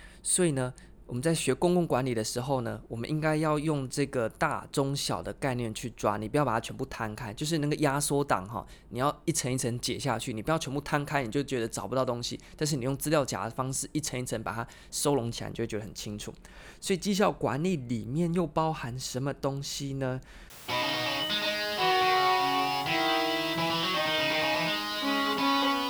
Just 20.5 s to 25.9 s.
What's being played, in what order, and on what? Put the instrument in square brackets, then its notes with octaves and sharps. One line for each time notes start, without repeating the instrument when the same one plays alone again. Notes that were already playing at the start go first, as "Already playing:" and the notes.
[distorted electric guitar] B2 [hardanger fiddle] D#4
[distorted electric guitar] C#3
B2
C#3
G#3
G#3
[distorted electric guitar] E3 [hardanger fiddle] F#4
[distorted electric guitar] D#3
D#3
C#3
[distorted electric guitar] D#3 [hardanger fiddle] E4
[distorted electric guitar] E3
E3
F#3
[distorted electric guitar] D#3 [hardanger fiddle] D#4
[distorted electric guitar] D#3
C#3
D#3
C#3
E3
G#3
[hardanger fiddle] C#4
[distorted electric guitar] B3 [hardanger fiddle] C#4